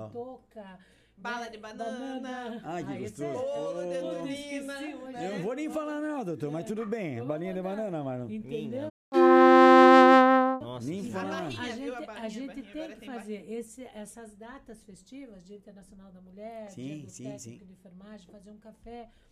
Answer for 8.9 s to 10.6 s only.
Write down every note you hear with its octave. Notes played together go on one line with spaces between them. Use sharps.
C4 F4